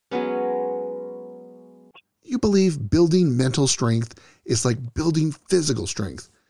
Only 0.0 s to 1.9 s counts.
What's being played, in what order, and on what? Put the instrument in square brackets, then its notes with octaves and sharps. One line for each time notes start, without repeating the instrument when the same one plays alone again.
[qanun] F#3 G#3 B3 C#4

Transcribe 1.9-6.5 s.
You believe building mental strength is like building physical strength.